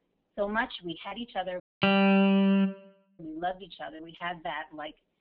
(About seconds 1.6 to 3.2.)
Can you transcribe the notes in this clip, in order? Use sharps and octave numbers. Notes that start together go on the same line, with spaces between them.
G3